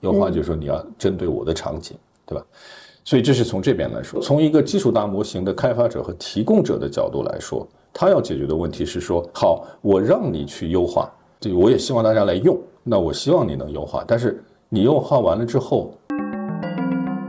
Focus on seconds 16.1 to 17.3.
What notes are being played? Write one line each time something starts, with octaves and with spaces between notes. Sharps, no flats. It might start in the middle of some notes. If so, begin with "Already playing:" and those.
Already playing: D4
G#3
G#3
E3
F#3 C5
C4
C4
G3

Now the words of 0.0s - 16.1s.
优化就是说你要针对我的场景，对吧？所以这是从这边来说，从一个技术大模型的开发者和提供者的角度来说，他要解决的问题是说：好，我让你去优化，这我也希望大家来用。那我希望你能优化，但是你优化完了之后，